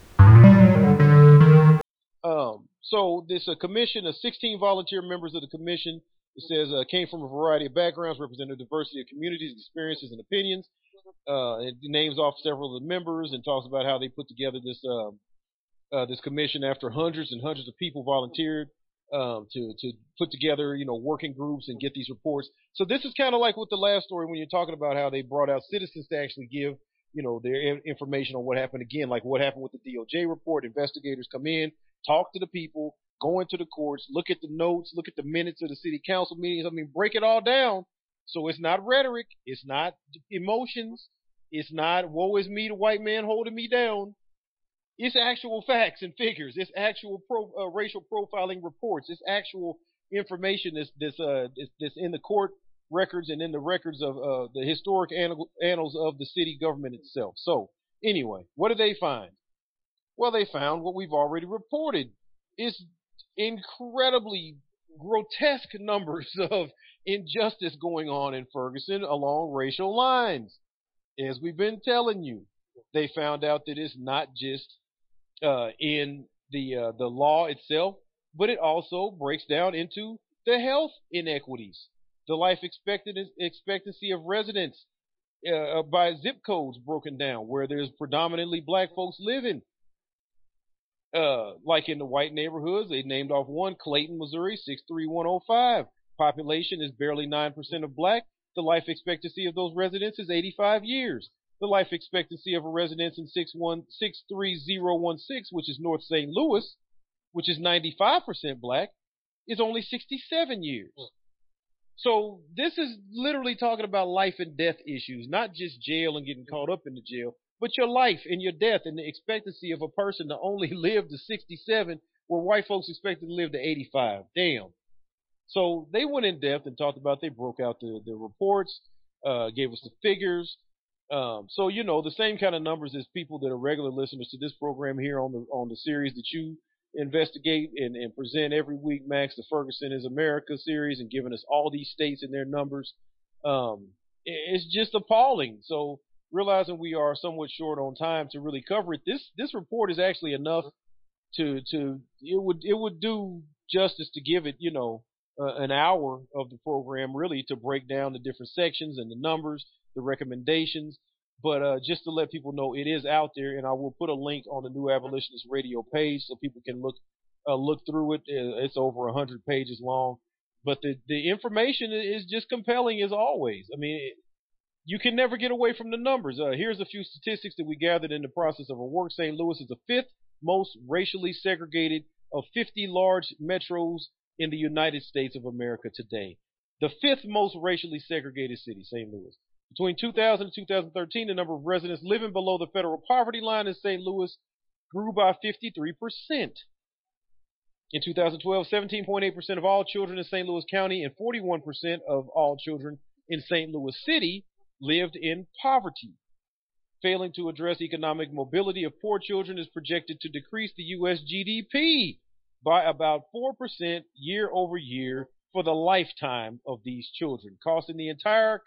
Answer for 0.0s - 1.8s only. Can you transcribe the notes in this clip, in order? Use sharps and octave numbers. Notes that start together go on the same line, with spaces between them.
G2
A2
A#2
G3
F#3
D#3
D3
D3
D#3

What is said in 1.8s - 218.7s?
um, so this a commission of 16 volunteer members of the commission. It says uh, came from a variety of backgrounds, represent a diversity of communities, experiences, and opinions. Uh, it names off several of the members and talks about how they put together this um, uh, this commission after hundreds and hundreds of people volunteered um, to to put together you know working groups and get these reports. So this is kind of like with the last story when you're talking about how they brought out citizens to actually give you know their in- information on what happened again, like what happened with the DOJ report. Investigators come in, talk to the people, go into the courts, look at the notes, look at the minutes of the city council meetings. I mean, break it all down. So it's not rhetoric, it's not emotions, It's not woe is me, the white man holding me down. It's actual facts and figures. It's actual pro, uh, racial profiling reports. It's actual information that's that's, uh, that's, that's in the court records and in the records of uh, the historic annals of the city government itself. So anyway, what did they find? Well, they found what we've already reported. It's incredibly grotesque numbers of injustice going on in Ferguson along racial lines. As we've been telling you, they found out that it's not just uh, in the uh, the law itself, but it also breaks down into the health inequities, the life expectancy of residents uh, by zip codes broken down, where there's predominantly black folks living. Uh, like in the white neighborhoods, they named off one, Clayton, Missouri, 63105. Population is barely 9% of black. The life expectancy of those residents is 85 years. The life expectancy of a residence in 63016, which is North St. Louis, which is 95% black, is only 67 years. So this is literally talking about life and death issues, not just jail and getting caught up in the jail, but your life and your death and the expectancy of a person to only live to 67 where white folks expected to live to 85. Damn. So they went in depth and talked about, they broke out the, the reports, uh, gave us the figures. Um, so, you know, the same kind of numbers as people that are regular listeners to this program here on the, on the series that you investigate and, and present every week, Max, the Ferguson is America series and giving us all these states and their numbers. Um, it's just appalling. So, realizing we are somewhat short on time to really cover it, this this report is actually enough to to it would it would do justice to give it you know uh, an hour of the program really to break down the different sections and the numbers, the recommendations. But uh, just to let people know, it is out there, and I will put a link on the New Abolitionist Radio page so people can look uh, look through it. It's over a hundred pages long, but the the information is just compelling as always. I mean, you can never get away from the numbers. Uh, here's a few statistics that we gathered in the process of our work. St. Louis is the fifth most racially segregated of 50 large metros in the United States of America today. The fifth most racially segregated city, St. Louis. Between 2000 and 2013, the number of residents living below the federal poverty line in St. Louis grew by 53%. In 2012, 17.8% of all children in St. Louis County and 41% of all children in St. Louis City lived in poverty. Failing to address economic mobility of poor children is projected to decrease the U.S. GDP by about 4% year over year for the lifetime of these children, costing the entire